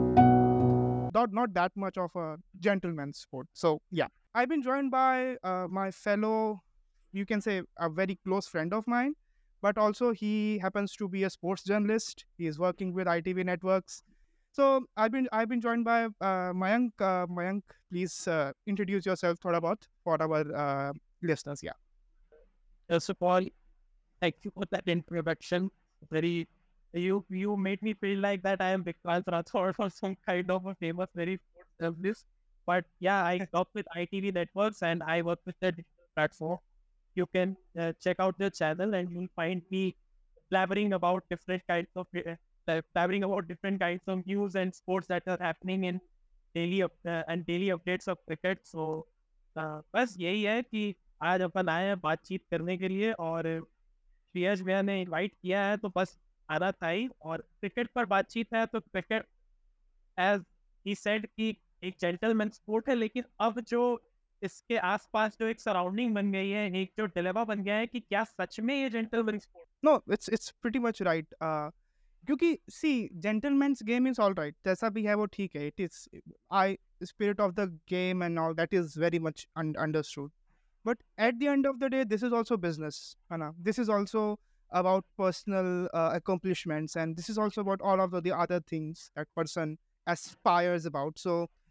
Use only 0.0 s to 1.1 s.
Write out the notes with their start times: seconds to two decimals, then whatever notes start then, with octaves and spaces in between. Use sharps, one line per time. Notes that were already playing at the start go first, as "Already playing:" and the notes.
Already playing: B1
0.17 B2 F#5
0.60 B2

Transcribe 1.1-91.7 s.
not not that much of a gentleman's sport. So yeah, I've been joined by uh, my fellow, you can say a very close friend of mine, but also he happens to be a sports journalist. He is working with ITV Networks so I've been I've been joined by uh, Mayank. Uh, Mayank, please uh, introduce yourself thought about for our uh, listeners. Yeah. First of all, thank you for that introduction. Very you you made me feel like that I am Vikrant Rathod or some kind of a famous very journalist. But yeah, I work with ITV networks and I work with the digital platform. You can uh, check out the channel and you'll find me blabbering about different kinds of uh, blabbering about different kinds of news and sports that are happening in daily uh, and daily updates of cricket. So uh, बस यही है कि आज अपन आए हैं बातचीत करने के लिए और श्रेयस भैया ने इनवाइट किया है तो बस आना था ही और क्रिकेट पर बातचीत है तो क्रिकेट एज ही सेड कि एक जेंटलमैन स्पोर्ट है, लेकिन अब जो इसके आसपास जो एक सराउंडिंग बन गई है, एक जो डिलेमा बन गया है कि क्या सच में ये gentleman sport no it's it's pretty much right क्योंकि see gentleman's game is all right जैसा भी है वो ठीक है it is I spirit of the game and all that is very much understood but at the end of the day this is also business है ना this is also about personal uh, accomplishments and this is also about all of the, the other things that person aspires about so